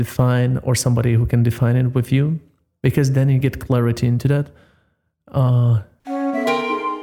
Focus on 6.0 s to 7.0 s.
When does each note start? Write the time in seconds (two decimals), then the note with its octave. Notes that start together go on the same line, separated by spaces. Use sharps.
6.07 C#4 F#5
6.33 B3 A4 E5
6.47 A#4 G5 C6
6.70 D#4 G#4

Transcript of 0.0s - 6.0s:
defined or somebody who can define it with you, because then you get clarity into that. Uh,